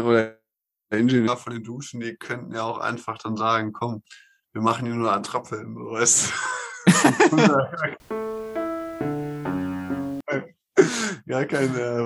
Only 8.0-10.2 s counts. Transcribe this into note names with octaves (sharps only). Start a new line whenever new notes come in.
A3
E4
D3
F#2
C#3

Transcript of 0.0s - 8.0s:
oder Ingenieure von den Duschen, die könnten ja auch einfach dann sagen, komm, wir machen hier nur Attrappe, so weißt du. gar